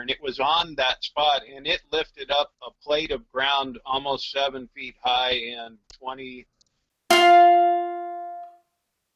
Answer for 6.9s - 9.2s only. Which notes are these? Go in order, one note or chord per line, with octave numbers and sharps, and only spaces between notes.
F4 F5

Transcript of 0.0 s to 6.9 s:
And it was on that spot, and it lifted up a plate of ground almost seven feet high and 20.